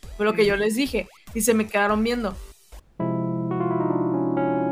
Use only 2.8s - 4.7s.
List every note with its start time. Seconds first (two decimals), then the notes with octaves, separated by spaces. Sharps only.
2.99 C3 F3 G#3 E4
3.51 F#4
3.60 F4
3.71 E4
3.80 D#4
3.90 D4
4.14 C#4
4.37 C#4